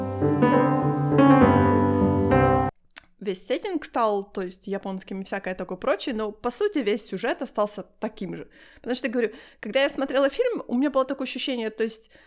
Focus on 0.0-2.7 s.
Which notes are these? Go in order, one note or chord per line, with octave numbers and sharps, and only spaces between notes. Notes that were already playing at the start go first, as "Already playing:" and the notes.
Already playing: G2 C4
D3
B3
D3 C4
D3
D3
C#4
C4
G2 B3
D3
G2
C2 C4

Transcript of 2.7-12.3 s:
весь сеттинг стал, то есть японским и всякое такое прочее, но по сути весь сюжет остался таким же. Потому что, я говорю, когда я смотрела фильм, у меня было такое ощущение, то есть,